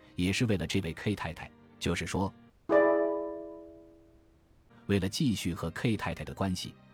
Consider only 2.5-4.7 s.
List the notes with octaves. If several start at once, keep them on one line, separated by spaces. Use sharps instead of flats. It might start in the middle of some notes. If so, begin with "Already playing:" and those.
E4 G#4 D5 B5